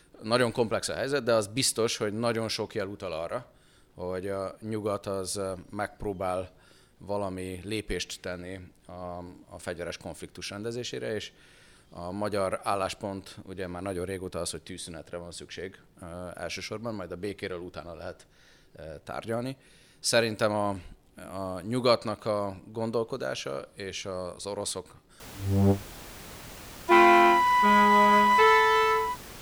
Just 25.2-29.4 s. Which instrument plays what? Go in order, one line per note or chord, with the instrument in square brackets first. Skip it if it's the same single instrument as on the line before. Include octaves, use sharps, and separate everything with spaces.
[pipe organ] G2
[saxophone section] A3 C4 F4 [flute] B5
[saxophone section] G#3
A4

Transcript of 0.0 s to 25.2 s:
nagyon komplex a helyzet, de az biztos, hogy nagyon sok jel utal arra, hogy a nyugat az megpróbál valami lépést tenni a, a fegyveres konfliktus rendezésére, és a magyar álláspont ugye már nagyon régóta az, hogy tűzszünetre van szükség elsősorban, majd a békéről utána lehet tárgyalni. Szerintem a, a nyugatnak a gondolkodása és az oroszok